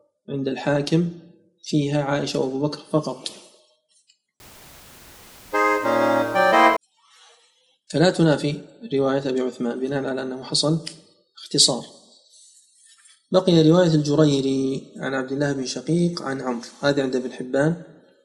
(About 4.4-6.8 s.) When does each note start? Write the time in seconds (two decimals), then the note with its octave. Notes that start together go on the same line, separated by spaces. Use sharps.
5.53 D#4 G#4 C5
5.84 A#2 C#4 D#4
6.35 F#3 D5 G5
6.52 A3 A#3 E4 C5 D#5 G5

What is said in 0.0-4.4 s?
عند الحاكم فيها عائشة وأبو بكر فقط.